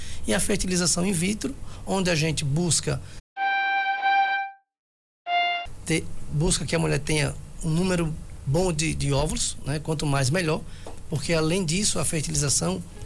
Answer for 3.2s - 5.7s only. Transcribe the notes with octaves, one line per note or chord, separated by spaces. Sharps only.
G5
G5
F5